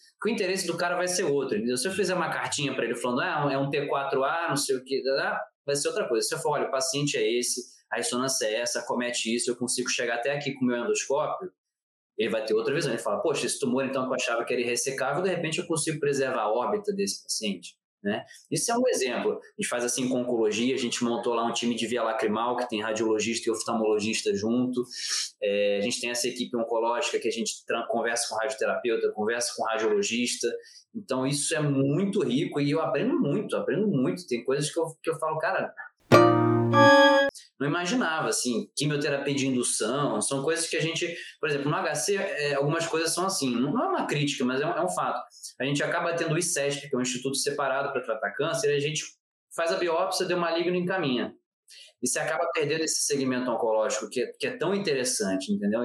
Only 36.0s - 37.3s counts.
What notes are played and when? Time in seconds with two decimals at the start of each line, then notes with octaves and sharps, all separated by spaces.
36.12 A#2 F3 D#4 D5
36.73 C#4 D4 D6 G#6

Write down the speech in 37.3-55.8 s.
não imaginava, assim, quimioterapia de indução, são coisas que a gente, por exemplo, no HC, é, algumas coisas são assim, não é uma crítica, mas é um, é um fato. A gente acaba tendo o ICESP, que é um instituto separado para tratar câncer, e a gente faz a biópsia, deu maligno e encaminha. E você acaba perdendo esse segmento oncológico que é, que é tão interessante, entendeu?